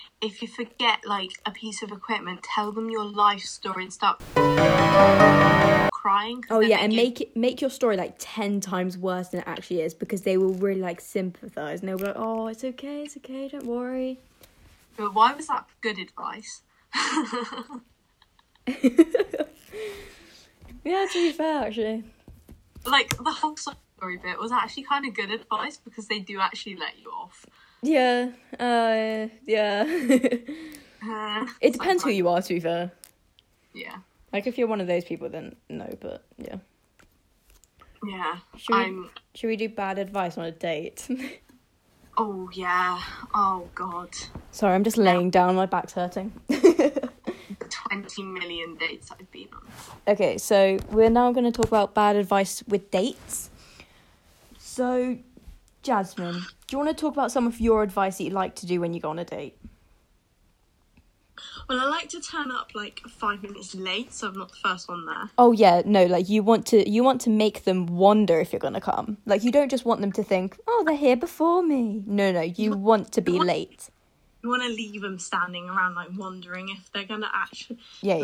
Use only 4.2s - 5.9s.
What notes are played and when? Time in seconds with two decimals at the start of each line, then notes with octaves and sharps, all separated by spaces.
4.36 D3 B4
4.57 A1
4.64 C#5
4.78 A1
4.93 D5
4.99 G2
5.20 D3 D#5
5.41 A1
5.61 A1